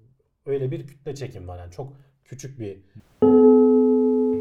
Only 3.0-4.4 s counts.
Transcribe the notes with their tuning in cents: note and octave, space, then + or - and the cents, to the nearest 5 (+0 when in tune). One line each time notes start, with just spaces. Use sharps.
B3 +45 A4 -45